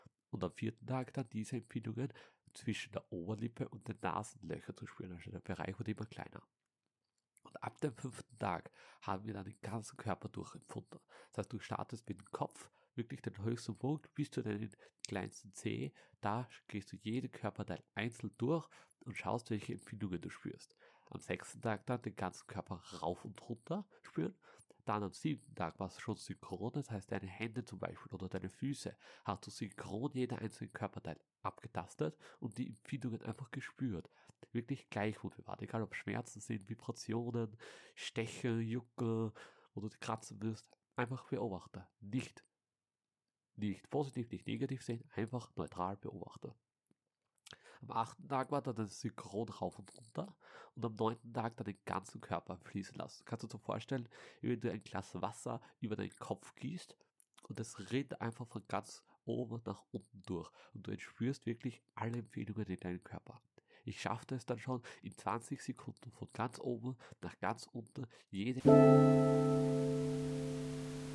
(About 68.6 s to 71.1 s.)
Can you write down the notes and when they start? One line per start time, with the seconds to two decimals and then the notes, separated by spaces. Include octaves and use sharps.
68.65 D3 C4 A4 E5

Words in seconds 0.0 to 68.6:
Und am vierten Tag dann diese Empfindungen zwischen der Oberlippe und den Nasenlöchern zu spüren. Also der Bereich wurde immer kleiner. Und ab dem fünften Tag haben wir dann den ganzen Körper durchempfunden. Das heißt, du startest mit dem Kopf, wirklich den höchsten Punkt, bis zu deinen kleinsten Zeh. Da gehst du jeden Körperteil einzeln durch und schaust, welche Empfindungen du spürst. Am sechsten Tag dann den ganzen Körper rauf und runter spüren. Dann am siebten Tag war es schon synchron, das heißt deine Hände zum Beispiel oder deine Füße hast du synchron jeder einzelne Körperteil abgetastet und die Empfindungen einfach gespürt. Wirklich gleich wo bewahrt, egal ob Schmerzen sind, Vibrationen, Stechen, Jucken oder du kratzen wirst, einfach beobachten. Nicht, nicht positiv, nicht negativ sehen, einfach neutral beobachten. Am achten Tag war dann das Synchron rauf und runter und am neunten Tag dann den ganzen Körper fließen lassen. Kannst du dir vorstellen, wenn du ein Glas Wasser über deinen Kopf gießt und es rinnt einfach von ganz oben nach unten durch und du entspürst wirklich alle Empfehlungen in deinem Körper. Ich schaffte es dann schon in 20 Sekunden von ganz oben nach ganz unten jede